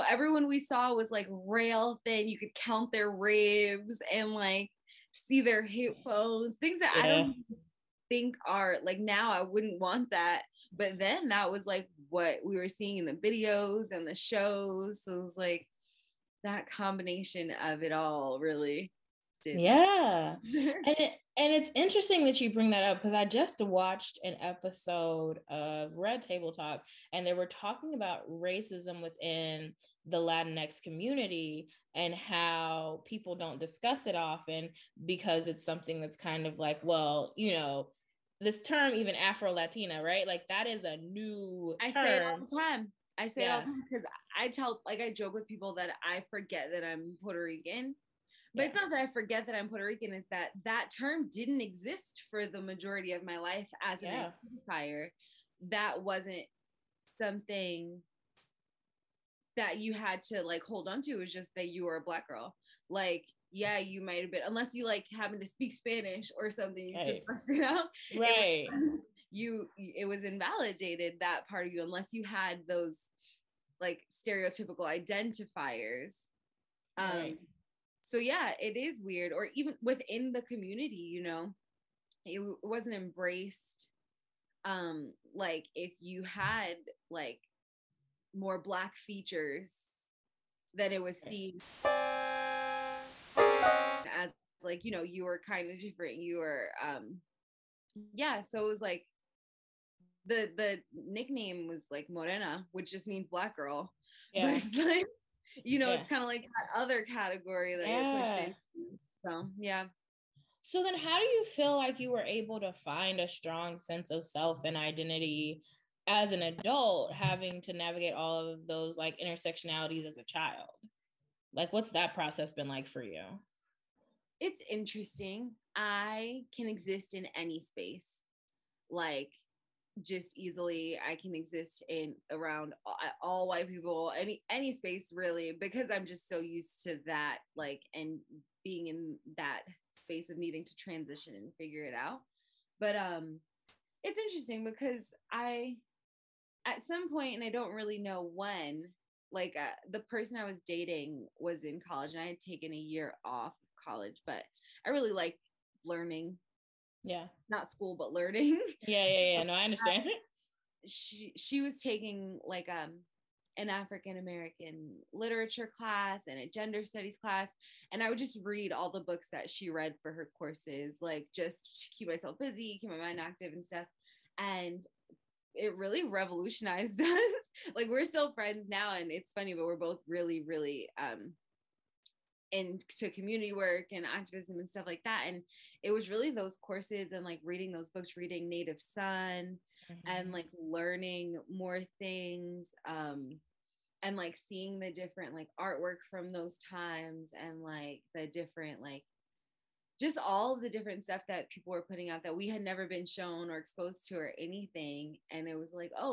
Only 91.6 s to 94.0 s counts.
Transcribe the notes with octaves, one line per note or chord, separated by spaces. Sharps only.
C4 D5 G#5
C4 C#4 G#4 A#4 D5
D#5 F#5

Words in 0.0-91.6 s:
everyone we saw was like rail thin you could count their ribs and like see their hip bones things that yeah. i don't think are like now I wouldn't want that. But then that was like what we were seeing in the videos and the shows. So it was like that combination of it all really did. Yeah. and it, and it's interesting that you bring that up because I just watched an episode of Red Table Talk and they were talking about racism within the Latinx community and how people don't discuss it often because it's something that's kind of like, well, you know, this term even Afro Latina, right? Like that is a new. I say it all the time. I say yeah. it all the time because I tell, like, I joke with people that I forget that I'm Puerto Rican. But yeah. it's not that I forget that I'm Puerto Rican. It's that that term didn't exist for the majority of my life as yeah. an identifier. That wasn't something that you had to like hold on to. It was just that you were a black girl. Like yeah, you might have been, unless you like having to speak Spanish or something, you right. could it out. Right. It you, it was invalidated that part of you, unless you had those like stereotypical identifiers. Um, right. So yeah, it is weird. Or even within the community, you know, it, wasn't embraced. Um, like if you had like more black features, that it was seen